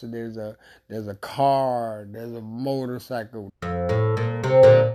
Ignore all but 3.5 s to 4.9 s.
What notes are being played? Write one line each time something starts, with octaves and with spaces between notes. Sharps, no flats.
F2
A2
A#2
C3
A#2 D3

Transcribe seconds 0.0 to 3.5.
There's a there's a car. There's a motorcycle.